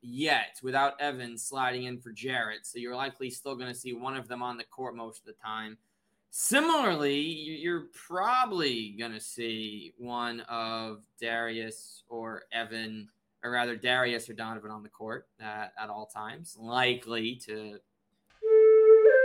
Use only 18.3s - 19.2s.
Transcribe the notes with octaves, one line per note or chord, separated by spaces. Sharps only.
A4
D5
C5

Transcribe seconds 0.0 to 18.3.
yet without Evans sliding in for Jarrett. So you're likely still going to see one of them on the court most of the time. Similarly, you're probably going to see one of Darius or Evan, or rather Darius or Donovan on the court at, at all times. Likely to